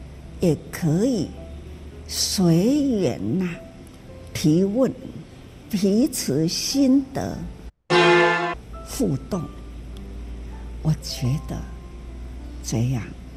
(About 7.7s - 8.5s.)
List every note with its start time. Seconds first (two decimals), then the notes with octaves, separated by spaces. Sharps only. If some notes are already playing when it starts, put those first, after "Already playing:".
7.90 E3 A3 F4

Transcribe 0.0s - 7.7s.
也可以随缘呐。提问，彼此心得